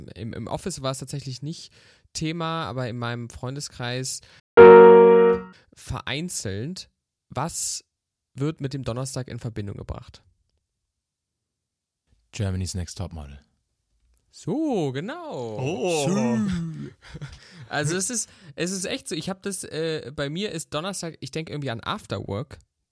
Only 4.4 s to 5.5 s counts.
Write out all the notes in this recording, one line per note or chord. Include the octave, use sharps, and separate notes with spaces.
F#3 A#3 A#4